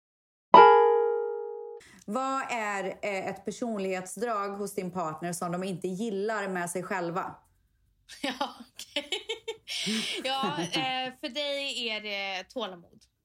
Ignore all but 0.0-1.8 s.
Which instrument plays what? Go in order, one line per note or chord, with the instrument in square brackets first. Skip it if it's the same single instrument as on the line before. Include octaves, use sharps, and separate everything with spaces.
[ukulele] G#4 A#4 A5 B5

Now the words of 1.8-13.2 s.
Vad är eh, ett personlighetsdrag hos din partner som de inte gillar med sig själva? Ja, okej. ja eh, för dig är det tålamod.